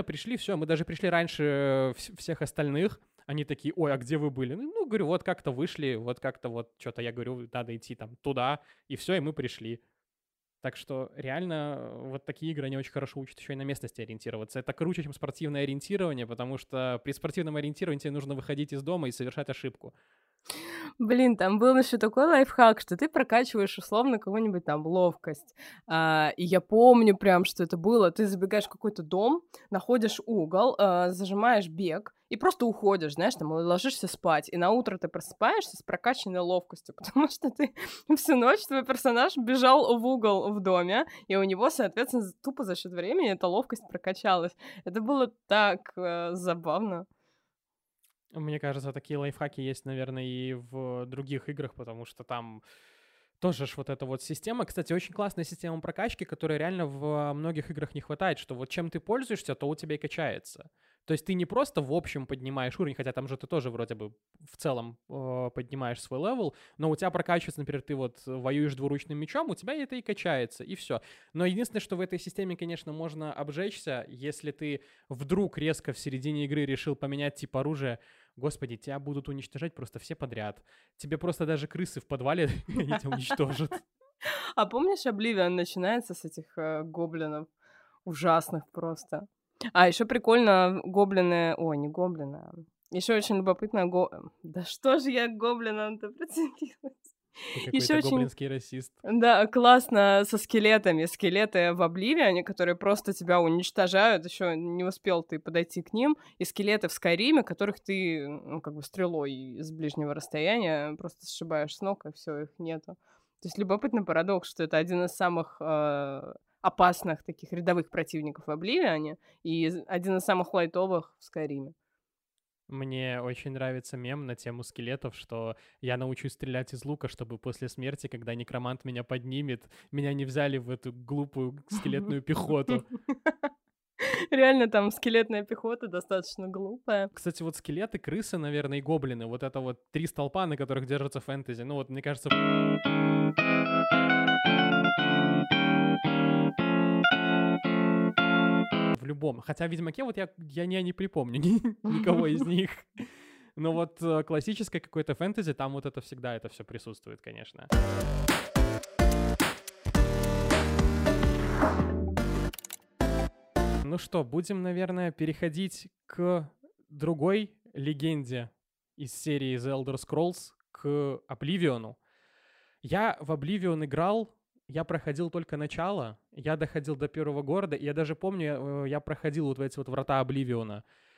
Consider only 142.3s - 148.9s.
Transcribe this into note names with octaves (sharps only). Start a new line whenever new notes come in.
D#3 G#3 C#4 E5
D#3 G#3 C#4
E3 G#3 C4 D#5
E5
E3 G#3 C4 F5
F#5
F#5
D3 F3 A3 C#4 G5
F#5
F5
F5
D3 F3 A3 C#4 F#5
D#3 G3 A#3 C#4 G5
D#3 G3 A#3 C#4
F3 A3 C#4
F5
F3 A3 C#4 F#5
F3 A3 C#4
F3 A3 C#4 F5
E3 G#3 C4